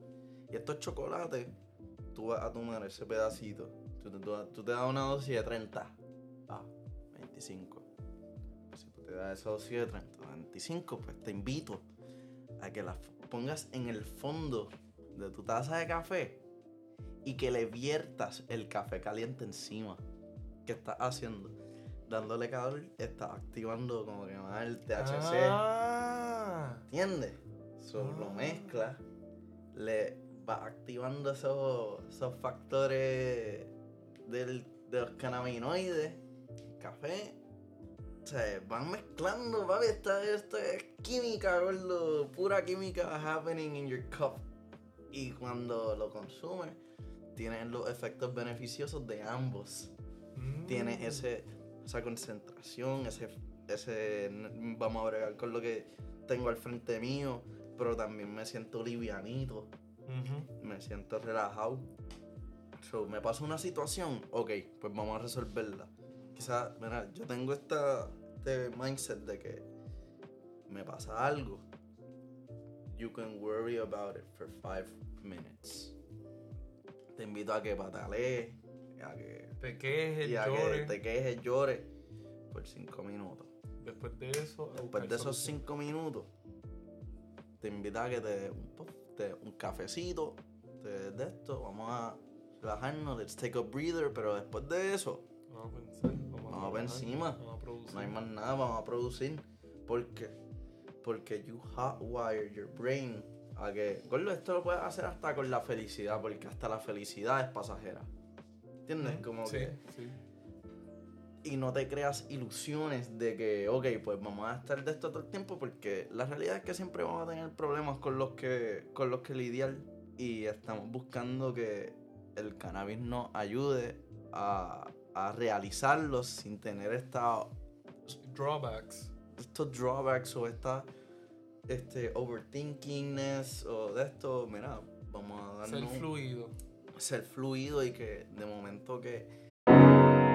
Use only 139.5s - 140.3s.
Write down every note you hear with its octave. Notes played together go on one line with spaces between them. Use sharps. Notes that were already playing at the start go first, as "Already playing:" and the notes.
F#2 C#3 F#3 B3 D#4